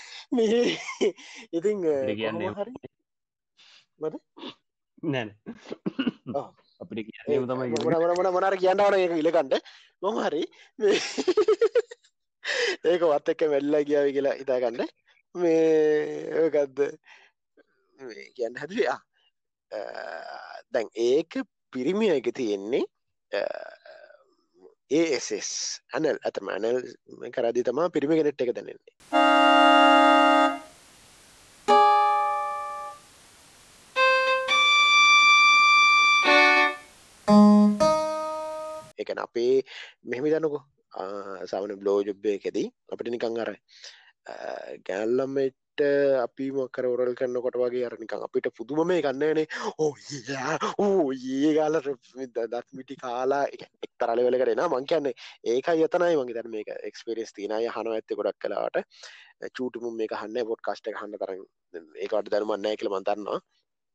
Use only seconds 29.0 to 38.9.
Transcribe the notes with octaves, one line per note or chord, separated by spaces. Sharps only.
C#4 D#4 F5
G#4 D5
C5
D6
D4 F#4
G#3
D#4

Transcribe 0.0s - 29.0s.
මේ ඉතිං කියන්නේ හරි. මට නැන අපිට කිය තමයි මොන මොනර කියන්නවන එක ඉලකන්ට මොම හරි. ඒක වත් එක්ක වෙල්ලා ගියාව කියලා ඉතාගන්න මේ ගත්ද කියන්න හැදවා. දැන් ඒක පිරිමිය එක තියෙන්නේ ඒස් ඇනල් ඇතම ඇනල් කරදි තමා පිරිමි ගෙනෙට් එක දැනෙන්නේ.